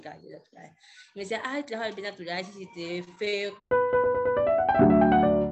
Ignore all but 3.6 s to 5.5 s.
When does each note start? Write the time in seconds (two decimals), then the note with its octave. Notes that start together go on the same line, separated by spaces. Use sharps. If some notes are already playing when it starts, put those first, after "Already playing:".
3.71 B4
3.93 B4
4.04 B4
4.15 B4
4.25 B4
4.37 D5
4.47 E5
4.58 F#5
4.69 G5
4.75 E5
4.79 D2 D3 F#3 A3 F#5
4.90 E5
5.01 G5
5.12 F#5
5.23 D5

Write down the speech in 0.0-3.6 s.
cabello natural. Me decía, ay, trabajo el natural, si te ve feo.